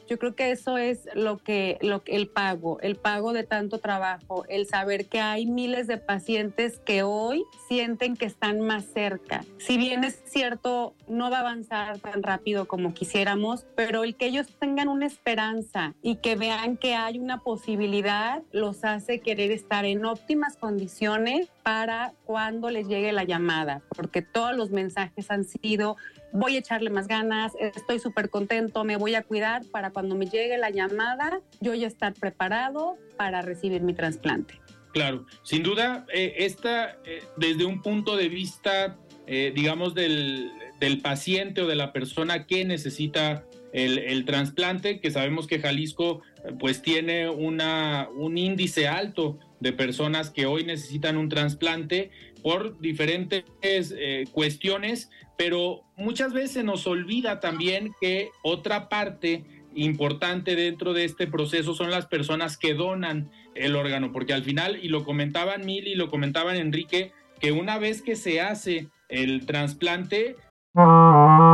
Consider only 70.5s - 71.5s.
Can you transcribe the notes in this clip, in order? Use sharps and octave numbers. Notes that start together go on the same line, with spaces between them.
F3
E3
D3
D#3
E3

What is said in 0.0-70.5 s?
Yo creo que eso es lo que, lo el pago, el pago de tanto trabajo, el saber que hay miles de pacientes que hoy sienten que están más cerca. Si bien es cierto, no va a avanzar tan rápido como quisiéramos, pero el que ellos tengan una esperanza y que vean que hay una posibilidad los hace querer estar en óptimas condiciones para cuando les llegue la llamada, porque todos los mensajes han sido, voy a echarle más ganas, estoy súper contento, me voy a cuidar para cuando me llegue la llamada, yo ya estar preparado para recibir mi trasplante. Claro, sin duda, eh, esta, eh, desde un punto de vista, eh, digamos, del, del paciente o de la persona que necesita el, trasplante, que sabemos que Jalisco pues tiene una, un índice alto de personas que hoy necesitan un trasplante por diferentes eh, cuestiones, pero muchas veces se nos olvida también que otra parte importante dentro de este proceso son las personas que donan el órgano, porque al final, y lo comentaban Mil y lo comentaban Enrique, que una vez que se hace el trasplante,